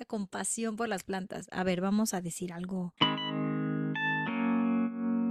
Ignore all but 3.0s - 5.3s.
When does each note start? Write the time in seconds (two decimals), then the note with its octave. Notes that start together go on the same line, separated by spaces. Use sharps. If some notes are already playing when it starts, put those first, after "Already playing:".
3.01 D#3 G#3 C4 B5
3.18 B5
3.95 A5
4.27 F#3 A#3 C#4